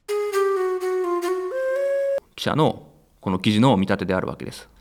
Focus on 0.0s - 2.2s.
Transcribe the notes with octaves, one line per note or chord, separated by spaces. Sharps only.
G#4
G4
F#4
F#4
F4
F4
F#4
C5
C#5